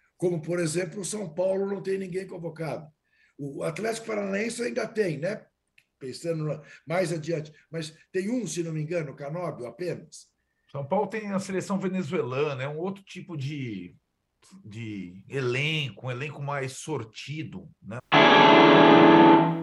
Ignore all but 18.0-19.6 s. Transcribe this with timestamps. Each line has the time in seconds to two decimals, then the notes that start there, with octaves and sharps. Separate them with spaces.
18.14 E3 C#4 D4 E4 G#4 A4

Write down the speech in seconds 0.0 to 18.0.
como, por exemplo, o São Paulo não tem ninguém convocado. O Atlético Paranaense ainda tem, né? Pensando mais adiante, mas tem um, se não me engano, Canóbio apenas. São Paulo tem a seleção venezuelana, é um outro tipo de de elenco, um elenco mais sortido, né?